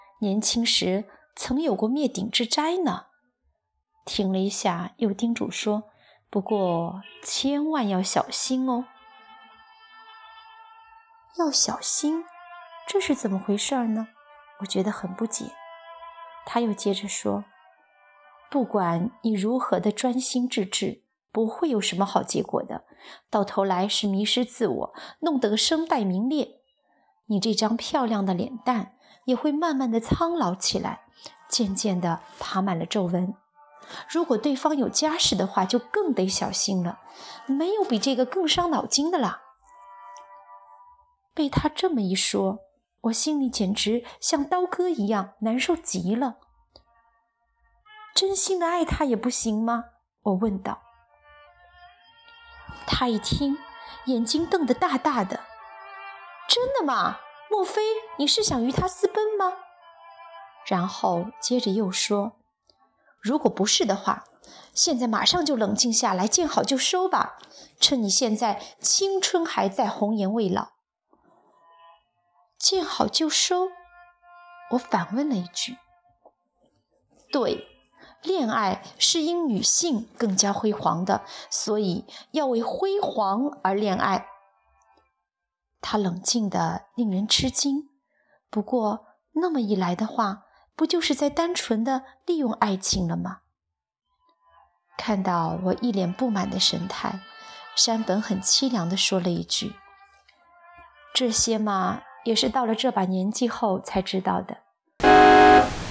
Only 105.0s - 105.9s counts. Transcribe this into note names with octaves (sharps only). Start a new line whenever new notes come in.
C4 D#4 F#4 G#4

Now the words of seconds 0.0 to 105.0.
年轻时曾有过灭顶之灾呢。停了一下，又叮嘱说：“不过千万要小心哦，要小心，这是怎么回事呢？”我觉得很不解。他又接着说：“不管你如何的专心致志，不会有什么好结果的，到头来是迷失自我，弄得个身败名裂。你这张漂亮的脸蛋也会慢慢的苍老起来，渐渐的爬满了皱纹。”如果对方有家室的话，就更得小心了。没有比这个更伤脑筋的啦。被他这么一说，我心里简直像刀割一样，难受极了。真心的爱他也不行吗？我问道。他一听，眼睛瞪得大大的。真的吗？莫非你是想与他私奔吗？然后接着又说。如果不是的话，现在马上就冷静下来，见好就收吧。趁你现在青春还在，红颜未老，见好就收。我反问了一句：“对，恋爱是因女性更加辉煌的，所以要为辉煌而恋爱。”他冷静的令人吃惊。不过，那么一来的话，不就是在单纯的利用爱情了吗？看到我一脸不满的神态，山本很凄凉地说了一句：“这些嘛，也是到了这把年纪后才知道的。